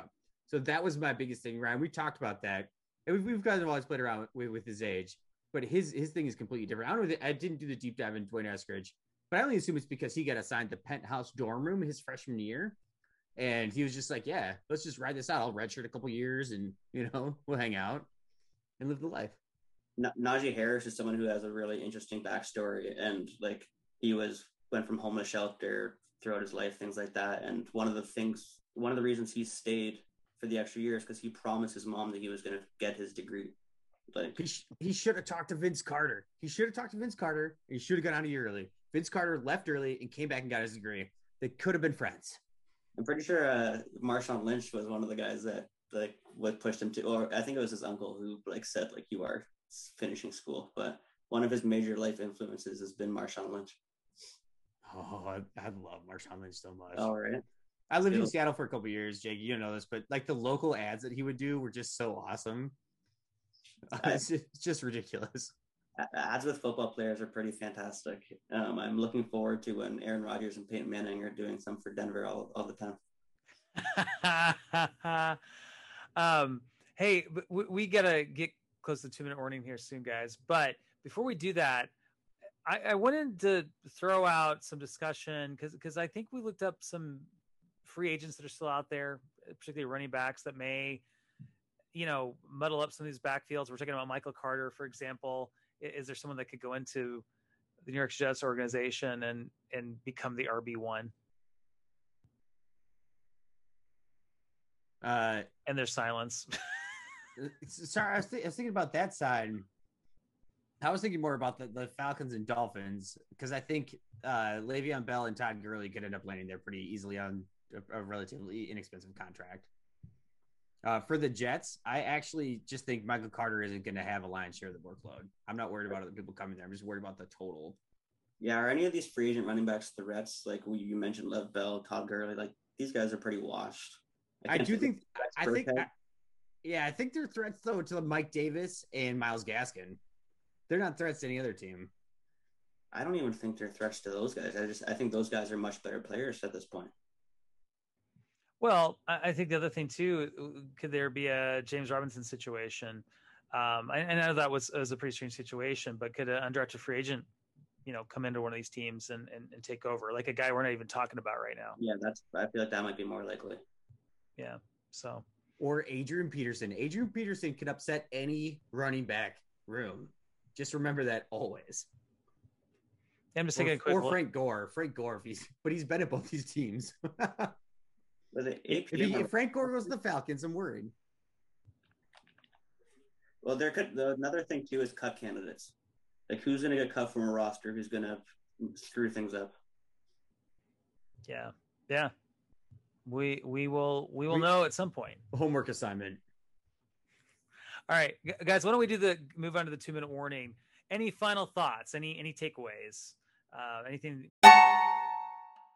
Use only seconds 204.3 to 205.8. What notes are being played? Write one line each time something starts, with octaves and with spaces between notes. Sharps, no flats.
F#5 A5 A#5 C#6